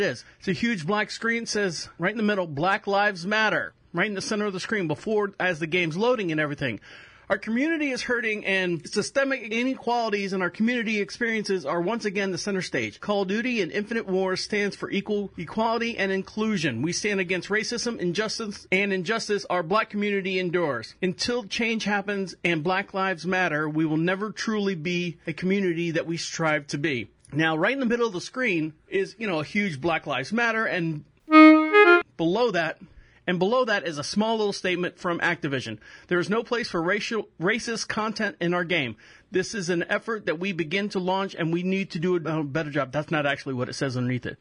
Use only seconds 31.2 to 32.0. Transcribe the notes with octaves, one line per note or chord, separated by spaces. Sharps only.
D#4
G#4
F4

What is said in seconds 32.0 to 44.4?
below that and below that is a small little statement from Activision. There is no place for racial, racist content in our game. This is an effort that we begin to launch and we need to do a better job. That's not actually what it says underneath it.